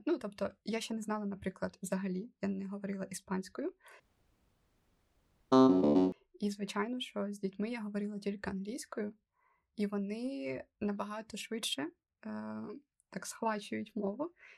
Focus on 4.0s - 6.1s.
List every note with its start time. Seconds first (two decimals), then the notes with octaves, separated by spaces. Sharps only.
5.52 C3
5.69 F#2
5.82 D2
5.95 F#2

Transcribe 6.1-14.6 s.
І, звичайно, що з дітьми я говорила тільки англійською, і вони набагато швидше е, так схвачують мову,